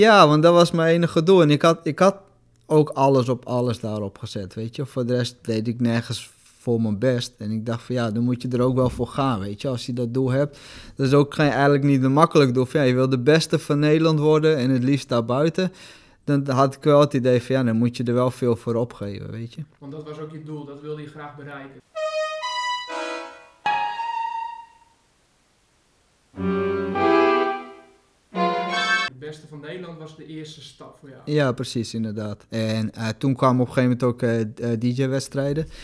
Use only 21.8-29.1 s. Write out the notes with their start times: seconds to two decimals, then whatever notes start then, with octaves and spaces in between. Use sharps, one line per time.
21.96 D#5
22.43 B5
22.89 C#4 D#4 E4 B4
23.66 G#5 A#5
26.35 F#2 G3
26.95 B3 E4 G4 G#4
28.33 F#3 G#3 F4 B4
28.69 C#6 E6 G6 A6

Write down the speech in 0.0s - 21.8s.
Ja, want dat was mijn enige doel. En ik had, ik had ook alles op alles daarop gezet, weet je. Voor de rest deed ik nergens voor mijn best. En ik dacht van ja, dan moet je er ook wel voor gaan, weet je. Als je dat doel hebt. Dat is ook geen, eigenlijk niet een makkelijk doel. ja, je wil de beste van Nederland worden en het liefst daarbuiten dan had ik wel het idee van ja, dan moet je er wel veel voor opgeven, weet je. Want dat was ook je doel, dat wilde je graag bereiken.